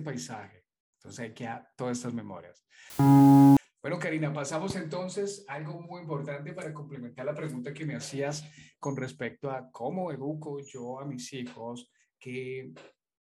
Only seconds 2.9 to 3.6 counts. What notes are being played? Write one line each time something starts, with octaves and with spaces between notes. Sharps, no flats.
C#3